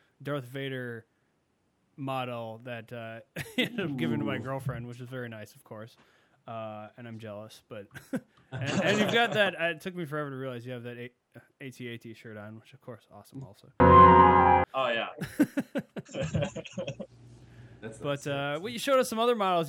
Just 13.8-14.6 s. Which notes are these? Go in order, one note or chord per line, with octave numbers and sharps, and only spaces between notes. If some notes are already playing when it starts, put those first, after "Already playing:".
Already playing: F2 C#3 F#3 B3
C6
A#5
G#5
G5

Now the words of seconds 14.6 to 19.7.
Oh yeah. That's But uh, well, you showed us some other models.